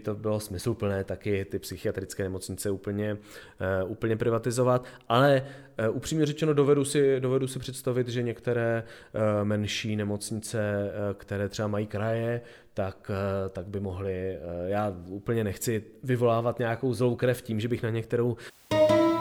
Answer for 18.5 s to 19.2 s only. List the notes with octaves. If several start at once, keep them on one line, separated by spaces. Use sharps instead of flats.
D#4
E4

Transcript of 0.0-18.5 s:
to bylo smysluplné taky ty psychiatrické nemocnice úplně, eh, úplně privatizovat, ale upřímně řečeno dovedu si, dovedu si představit, že některé menší nemocnice, které třeba mají kraje, tak, eh, tak by mohli, eh, já úplně nechci vyvolávat nějakou zlou krev tím, že bych na některou